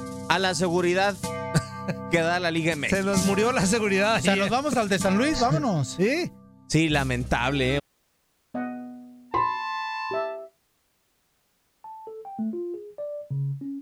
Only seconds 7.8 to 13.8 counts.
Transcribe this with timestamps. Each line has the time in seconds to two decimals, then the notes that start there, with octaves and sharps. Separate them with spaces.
8.54 B3 D#5 F#5
9.34 A5 B5 C6
10.11 G4 E5
11.84 A5
12.07 A4
12.25 G5
12.39 A3
12.53 F4
12.74 G#4
12.98 D5
13.31 C#3
13.61 C#4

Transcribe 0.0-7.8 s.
A la seguridad que da la Liga MX. Se nos murió la seguridad. O sea, nos vamos al de San Luis, vámonos. Sí. Sí, lamentable, ¿eh?